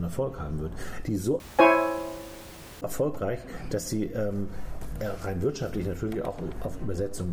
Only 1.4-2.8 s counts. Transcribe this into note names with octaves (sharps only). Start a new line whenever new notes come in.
E4 C5 C#5 G#5